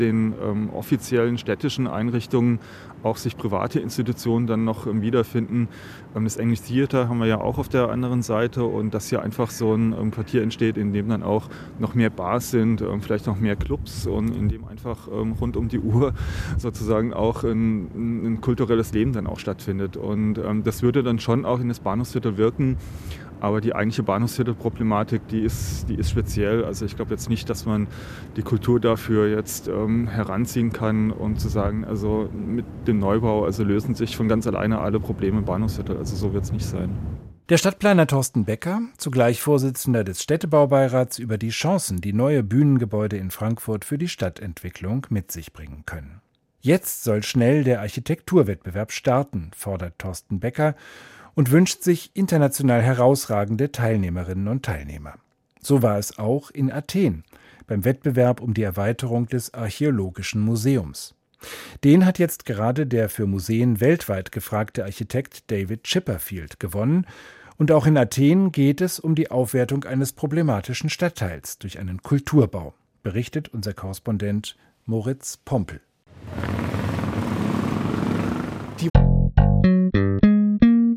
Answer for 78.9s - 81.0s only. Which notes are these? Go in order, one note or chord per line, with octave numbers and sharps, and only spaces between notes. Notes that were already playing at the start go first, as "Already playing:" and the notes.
F1
G1
F#3
G2
G#3
A#3